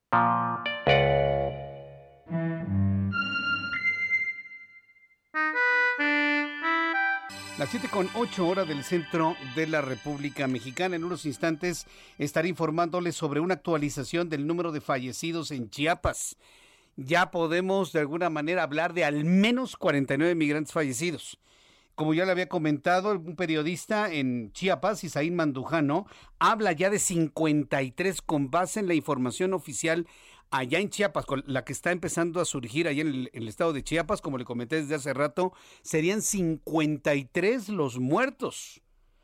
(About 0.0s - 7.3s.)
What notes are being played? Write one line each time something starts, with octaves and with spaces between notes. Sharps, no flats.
A#2 F3
D5
C#2 B4 D5 F#5
E3
G2
F6
C7
D#4
B4
D4
E4
G5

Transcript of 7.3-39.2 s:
Las siete con ocho horas del centro de la República Mexicana. En unos instantes estaré informándoles sobre una actualización del número de fallecidos en Chiapas. Ya podemos de alguna manera hablar de al menos 49 migrantes fallecidos. Como ya le había comentado, un periodista en Chiapas, Isaín Mandujano, habla ya de 53 con base en la información oficial allá en Chiapas, con la que está empezando a surgir allá en el, en el, estado de Chiapas, como le comenté desde hace rato, serían 53 los muertos.